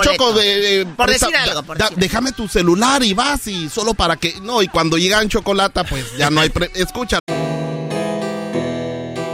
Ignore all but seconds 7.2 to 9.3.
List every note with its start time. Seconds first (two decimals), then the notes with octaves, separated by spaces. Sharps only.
7.28 D#2 C#3 E3 G4
7.91 G#2 E3 G#4
8.22 G4
8.53 E2 B2
9.16 E3 G4